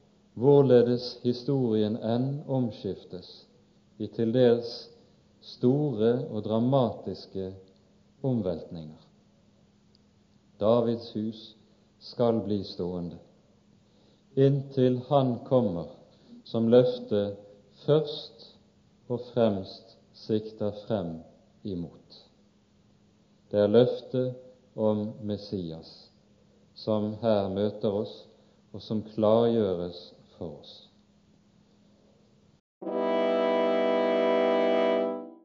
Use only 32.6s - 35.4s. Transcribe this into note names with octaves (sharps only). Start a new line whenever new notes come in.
G3 B3 D#4 E4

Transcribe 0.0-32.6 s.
hvorledes historien enn omskiftes i til dels store og dramatiske omveltninger. Davids hus skal bli stående inntil Han kommer som løftet først og fremst sikter frem imot. Det er løftet om Messias som her møter oss, og som klargjøres for oss.